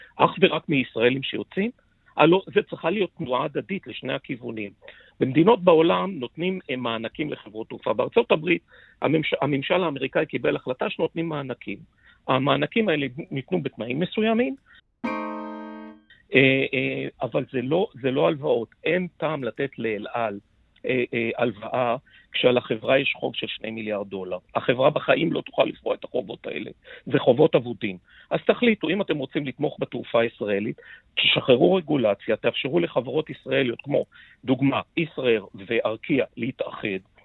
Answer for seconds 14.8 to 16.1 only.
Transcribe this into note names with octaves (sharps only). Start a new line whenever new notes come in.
A3 D#4 C5 C6 C#6 D7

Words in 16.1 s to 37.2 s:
אה, אה, אבל זה לא, זה לא הלוואות. אין טעם לתת לאל על הלוואה כשלחברה יש חוב של 2 מיליארד דולר. החברה בחיים לא תוכל לפרוע את החובות האלה. זה חובות אבודים. אז תחליטו, אם אתם רוצים לתמוך בתעופה הישראלית, תשחררו רגולציה, תאפשרו לחברות ישראליות כמו, דוגמה, ישראייר וארקיע להתאחד,